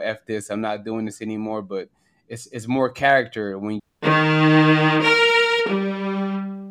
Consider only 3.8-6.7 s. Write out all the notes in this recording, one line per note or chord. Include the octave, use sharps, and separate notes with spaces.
D#3
A#4
G3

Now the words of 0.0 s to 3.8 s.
f this i'm not doing this anymore but it's it's more character when